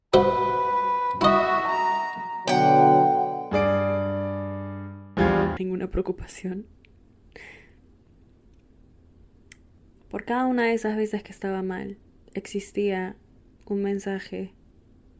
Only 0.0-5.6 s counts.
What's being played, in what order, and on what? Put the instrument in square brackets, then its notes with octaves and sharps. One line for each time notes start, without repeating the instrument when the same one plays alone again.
[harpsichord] F#4 C5 E5 [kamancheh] B4
[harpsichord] E4 D#5 [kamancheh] F#4 E5
[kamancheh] A#5
[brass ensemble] B2 D3 F#3 [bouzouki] F#5 G5
[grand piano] G2 G#4 D5 D7
A#1 E2 G3 F4 G#4 G#6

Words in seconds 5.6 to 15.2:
ninguna preocupación. Por cada una de esas veces que estaba mal, existía un mensaje